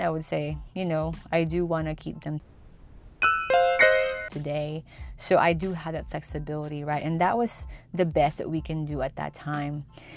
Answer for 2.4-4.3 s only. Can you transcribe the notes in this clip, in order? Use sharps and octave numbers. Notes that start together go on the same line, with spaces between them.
E6 F#6 D#7
C5 F5
C5 D#5 F#6 A#6 C7 C#7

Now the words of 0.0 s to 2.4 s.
I would say, you know, I do want to keep them